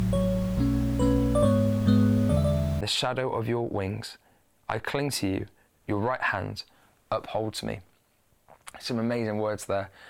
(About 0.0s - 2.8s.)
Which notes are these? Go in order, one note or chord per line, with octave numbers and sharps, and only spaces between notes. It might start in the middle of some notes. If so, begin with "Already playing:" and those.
Already playing: A1 A2 F#3
A1 A2 F#3 C#5
B1 B2 A3 C#4
B1 B2 A3 C#4 B4
D5
G#2 G#3 B3 C#5
G#2 G#3 B3
E2 D3 G#3 D5
E5
D5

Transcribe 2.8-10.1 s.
the shadow of your wings. I cling to you, your right hand upholds me. Some amazing words there.